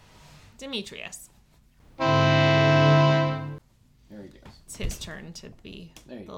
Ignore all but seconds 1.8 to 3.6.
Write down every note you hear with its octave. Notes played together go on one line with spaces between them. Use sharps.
G#2 D3 C4 E4